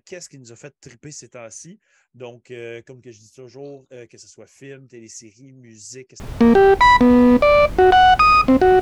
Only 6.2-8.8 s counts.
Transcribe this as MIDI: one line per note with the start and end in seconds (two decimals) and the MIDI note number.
6.41 6.53 58
6.55 6.74 67
6.81 6.96 83
7.01 7.36 59
7.42 7.65 74
7.79 7.90 66
7.92 8.14 78
8.19 8.41 87
8.48 8.56 60
8.61 8.79 66